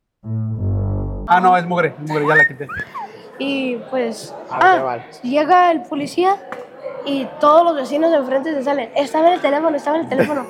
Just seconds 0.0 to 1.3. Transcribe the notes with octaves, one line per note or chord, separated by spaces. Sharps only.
A2
G1